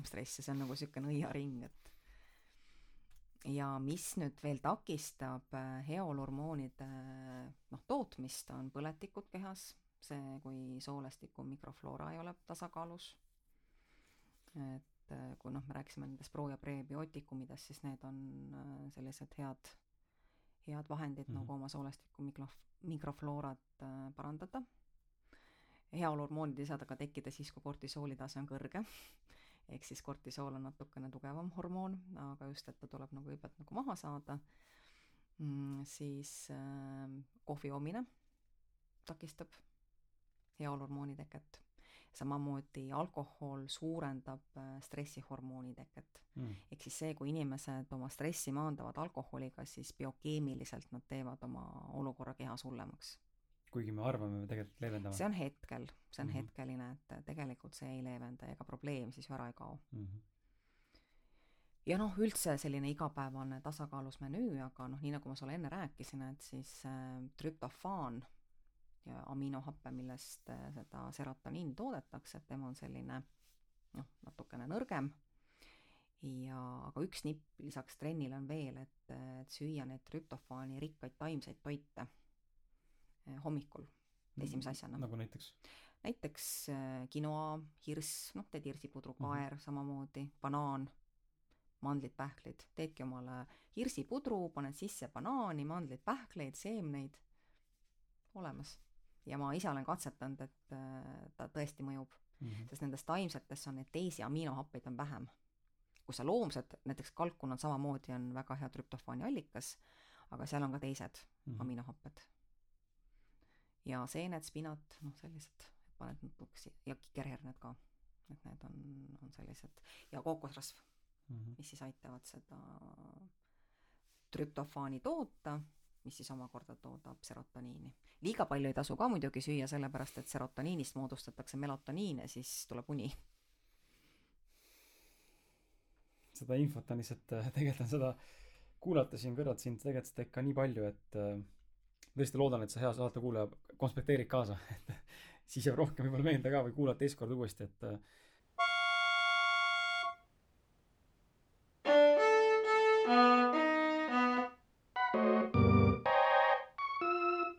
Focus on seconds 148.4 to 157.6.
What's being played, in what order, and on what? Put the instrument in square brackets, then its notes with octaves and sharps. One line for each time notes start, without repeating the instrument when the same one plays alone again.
[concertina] F5 C#6
[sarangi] D4
A4
A4
B3
D#4
B3
[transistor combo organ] F#5 B5
A3 F#4 C5 C#5 D#5
D2 G2 B2 A#3 D6
C5 C#5 D#5 G5 G#5 A#5
C#6
F4 E6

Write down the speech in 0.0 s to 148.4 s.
stress ja see on nagu niisugune nõiaring, et ja mis nüüd veel takistab äh, heaoluhormoonide noh, tootmist, on põletikud kehas, see, kui soolestiku mikrofloora ei ole tasakaalus. et et äh, kui noh, me rääkisime nendest pro- ja prebiootikumidest, siis need on äh, sellised head, head vahendid mm -hmm. nagu oma soolestiku mikro-, mikrofloorat äh, parandada. heaoluhormoonid ei saa aga tekkida siis, kui kortisooli tase on kõrge. ehk siis kortisool on natukene tugevam hormoon, aga just, et ta tuleb nagu kõigepealt nagu maha saada mm,, siis äh, kohvi joomine takistab heaoluhormooni teket samamoodi alkohol suurendab äh, stressihormooni teket mm.. ehk siis see, kui inimesed oma stressi maandavad alkoholiga, siis biokeemiliselt nad teevad oma olukorra kehas hullemaks. kuigi me arvame, me tegelikult leevendame. see on hetkel, see on mm -hmm. hetkeline, et tegelikult see ei leevenda ega probleem siis ära ei kao mm. -hmm ja noh, üldse selline igapäevane tasakaalus menüü, aga noh, nii nagu ma sulle enne rääkisin, et siis äh, trüptofaan ja aminohappe, millest äh, seda serotoniini toodetakse, et tema on selline noh, natukene nõrgem. ja, aga üks nipp lisaks trennile on veel, et, et süüa neid trüptofaani rikkaid taimseid toite eh, hommikul esimese asjana. nagu näiteks? näiteks quinoa, äh, hirss, noh, teed hirsipudru, mhm. kaer mm -hmm. samamoodi, banaan, mandlid, pähklid, teedki omale hirsipudru, paned sisse banaani, mandlid, pähkleid, seemneid, olemas ja ma ise olen katsetanud, et äh, ta tõesti mõjub mm, -hmm. sest nendes taimsetes on neid teisi aminohappeid on vähem. kui sa loomsed, näiteks kalkun on samamoodi, on väga hea trüptofaani allikas, aga seal on ka teised mm -hmm. aminohapped. ja seened, spinat, noh, sellised, paned nutuksi ja kikerherned ka, et need on, on sellised ja kookosrasv mm, -hmm. mis siis aitavad seda trüptofaani toota mis siis omakorda toodab serotoniini. liiga palju ei tasu ka muidugi süüa, sellepärast et serotoniinist moodustatakse melatoniine, siis tuleb uni. seda infot on lihtsalt, äh, tegelikult on seda, kuulata siin kõrvalt sind tegelikult seda ikka nii palju, et äh, tõesti loodan, et sa hea saatekuulaja konspekteerid kaasa, et siis jääb rohkem võib-olla meelde ka või kuulad teist korda uuesti, et äh,